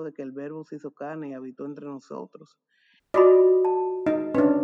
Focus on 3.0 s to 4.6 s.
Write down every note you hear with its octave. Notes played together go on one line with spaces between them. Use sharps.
F4 F#4 D5 D#5 B5
A5
D#4 D#5
C#4 D4 B4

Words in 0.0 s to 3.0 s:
de que el verbo se hizo carne y habitó entre nosotros